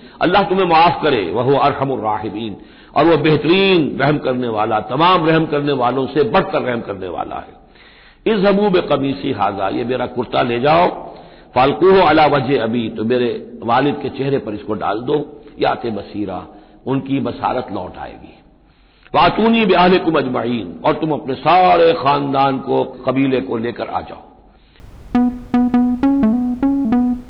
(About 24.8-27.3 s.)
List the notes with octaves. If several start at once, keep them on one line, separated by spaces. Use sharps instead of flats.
B3
B3
B3
C#4
A3
B3
C#4
A3
B3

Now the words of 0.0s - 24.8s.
अल्लाह तुम्हें माफ़ करे वह अरहमराहिबीन और वह बेहतरीन रहम करने वाला, तमाम रहम करने वालों से बढ़कर रहम करने वाला है। इस हबूब कमीसी हाजा, ये मेरा कुर्ता ले जाओ। फालकू हो अला वजह अभी तो मेरे वालिद के चेहरे पर इसको डाल दो। या ते बसीरा उनकी बसारत लौट आएगी। वातूनी ब्याह कुम अजमाइन और तुम अपने सारे खानदान को, कबीले को लेकर आ जाओ।